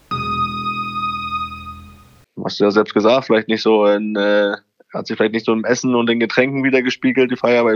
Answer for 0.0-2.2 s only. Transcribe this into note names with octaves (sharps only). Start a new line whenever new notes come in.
E1 D#6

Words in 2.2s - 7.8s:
hast du ja selbst gesagt, vielleicht nicht so in, äh, hat sich vielleicht nicht so im Essen und den Getränken wieder gespiegelt, die Feier, weil